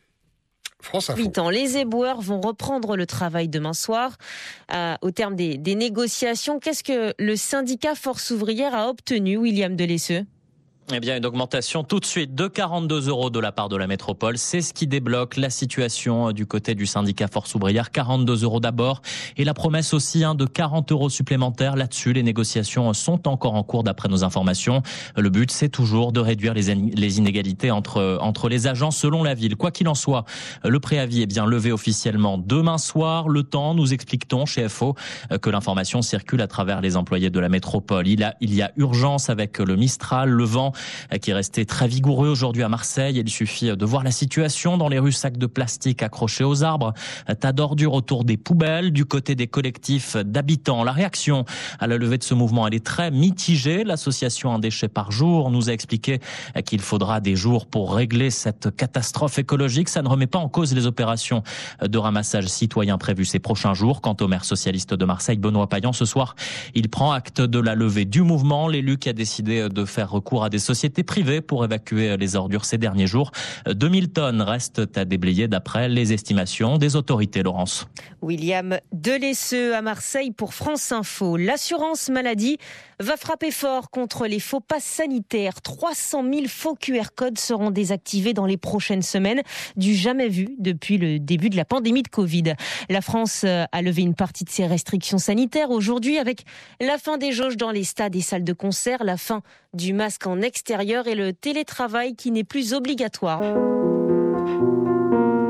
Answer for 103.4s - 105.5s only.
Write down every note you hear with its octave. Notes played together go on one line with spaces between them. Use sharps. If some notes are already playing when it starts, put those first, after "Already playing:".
Already playing: G#3
B3
F3
F3
F4
B2
F4
A#3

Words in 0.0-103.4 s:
France Info. 8 ans. Les éboueurs vont reprendre le travail demain soir. Euh, au terme des, des négociations, qu'est-ce que le syndicat Force ouvrière a obtenu, William Delesseux? Eh bien, une augmentation tout de suite de 42 euros de la part de la métropole. C'est ce qui débloque la situation du côté du syndicat Force ouvrière. 42 euros d'abord et la promesse aussi hein, de 40 euros supplémentaires. Là-dessus, les négociations sont encore en cours d'après nos informations. Le but, c'est toujours de réduire les, inégalités entre, entre les agents selon la ville. Quoi qu'il en soit, le préavis est bien levé officiellement demain soir. Le temps, nous explique-t-on chez FO que l'information circule à travers les employés de la métropole. Il, a, il y a urgence avec le Mistral, le vent qui est resté très vigoureux aujourd'hui à Marseille. Il suffit de voir la situation dans les rues, sacs de plastique accrochés aux arbres, tas d'ordures autour des poubelles, du côté des collectifs d'habitants. La réaction à la levée de ce mouvement, elle est très mitigée. L'association Un déchet par jour nous a expliqué qu'il faudra des jours pour régler cette catastrophe écologique. Ça ne remet pas en cause les opérations de ramassage citoyen prévues ces prochains jours. Quant au maire socialiste de Marseille, Benoît Payan, ce soir, il prend acte de la levée du mouvement. L'élu qui a décidé de faire recours à des sociétés privées pour évacuer les ordures ces derniers jours. 2000 tonnes restent à déblayer d'après les estimations des autorités, Laurence. William Delesseux à Marseille pour France Info. L'assurance maladie va frapper fort contre les faux passes sanitaires. 300 000 faux QR codes seront désactivés dans les prochaines semaines, du jamais vu depuis le début de la pandémie de Covid. La France a levé une partie de ses restrictions sanitaires aujourd'hui avec la fin des jauges dans les stades et salles de concert, la fin du masque en extérieur et le télétravail qui n'est plus obligatoire.